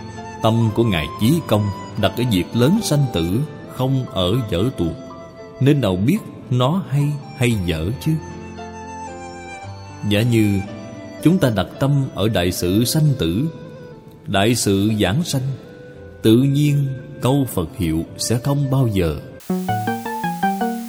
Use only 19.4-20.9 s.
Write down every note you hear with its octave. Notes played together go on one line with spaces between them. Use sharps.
F#3
A2 F#5
A#3 G5
A#3 A5
F3 G#5
G3 G5
A#3 F#5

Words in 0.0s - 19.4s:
Tâm của Ngài Chí Công Đặt ở việc lớn sanh tử Không ở dở tuồng, Nên nào biết nó hay hay dở chứ? Giả như Chúng ta đặt tâm ở đại sự sanh tử, Đại sự giảng sanh, Tự nhiên câu Phật hiệu sẽ không bao giờ